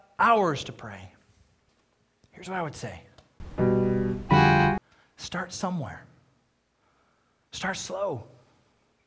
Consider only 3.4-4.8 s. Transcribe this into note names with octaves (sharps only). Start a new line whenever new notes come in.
B2 G3
F2 D3 G3 F4 F#4 G#4 G5 B5